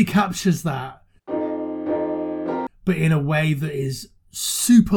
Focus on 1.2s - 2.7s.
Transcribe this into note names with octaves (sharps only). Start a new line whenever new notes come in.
F2 F3 C4 D#4 G4
F2 F3 C4 D#4 G4
F3 C4 G4 A#4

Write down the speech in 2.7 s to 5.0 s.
but in a way that is super